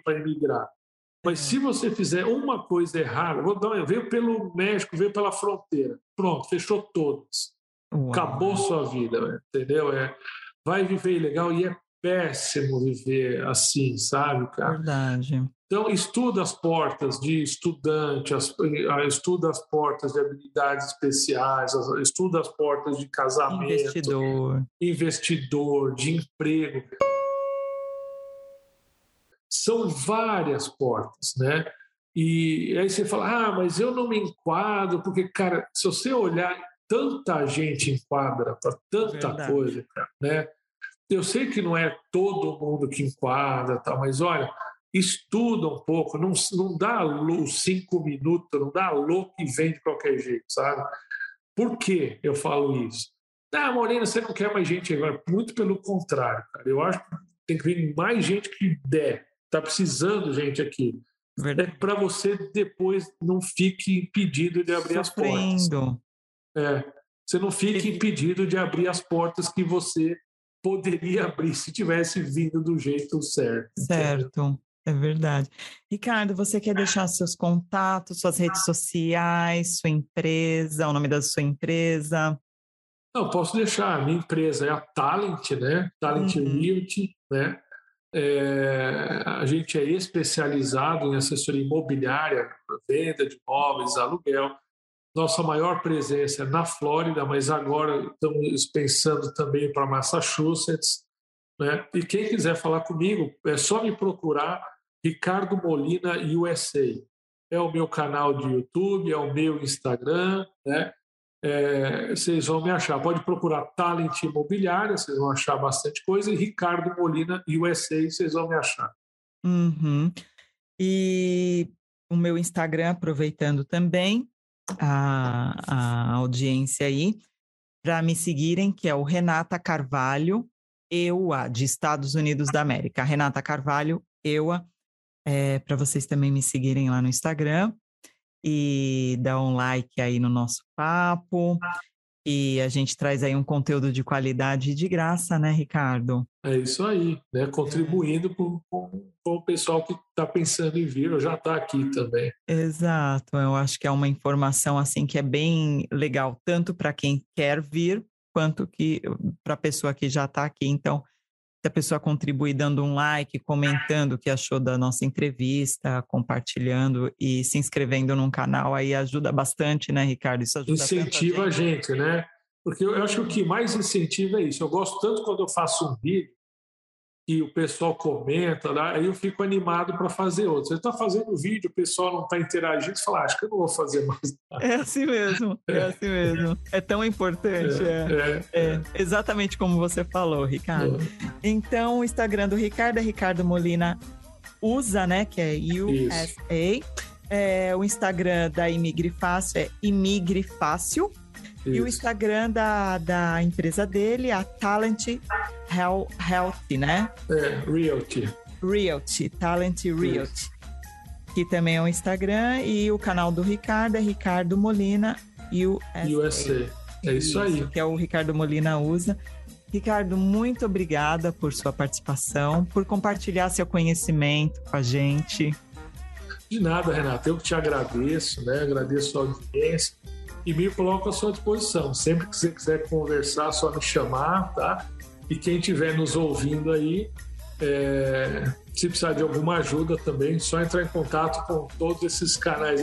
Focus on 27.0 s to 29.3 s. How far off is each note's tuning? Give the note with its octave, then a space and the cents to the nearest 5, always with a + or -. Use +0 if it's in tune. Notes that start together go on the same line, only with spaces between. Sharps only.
C#5 -10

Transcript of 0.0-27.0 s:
para imigrar. Mas se você fizer uma coisa errada, vou dar, veio pelo México, veio pela fronteira, pronto, fechou todas. Uau. Acabou sua vida, entendeu? É, vai viver ilegal e é péssimo viver assim, sabe, cara? Verdade. Então, estuda as portas de estudante, ah, estuda as portas de habilidades especiais, estuda as portas de casamento, investidor, investidor de emprego.